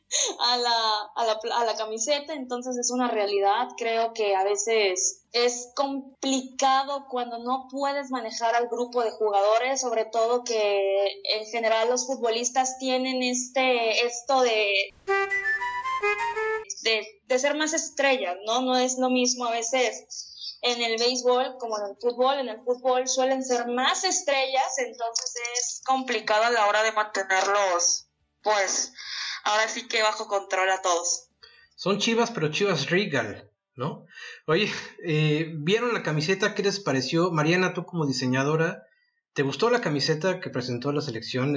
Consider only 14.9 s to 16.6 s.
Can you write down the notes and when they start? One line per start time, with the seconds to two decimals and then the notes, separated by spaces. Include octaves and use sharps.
15.08 G4
15.31 B6
15.44 A6
15.60 B5
15.83 C6
16.02 G#4
16.19 A#5
16.35 A4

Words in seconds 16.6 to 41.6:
de, de ser más estrellas, ¿no? No es lo mismo a veces en el béisbol como en el fútbol. En el fútbol suelen ser más estrellas, entonces es complicado a la hora de mantenerlos, pues, ahora sí que bajo control a todos. Son Chivas, pero Chivas Regal. ¿no? Oye, eh, ¿vieron la camiseta? ¿Qué les pareció? Mariana, tú como diseñadora, ¿te gustó la camiseta que presentó la selección?